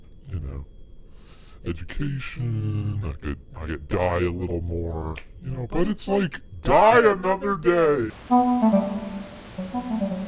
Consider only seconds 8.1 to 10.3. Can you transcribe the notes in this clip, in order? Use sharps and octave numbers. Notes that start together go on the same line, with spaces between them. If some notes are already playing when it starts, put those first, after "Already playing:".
B3
A3
G3
F#3
B3
A3
G3
F#3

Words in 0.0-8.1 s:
you know, education. I could, I could die a little more, you know. But it's like, Die another day.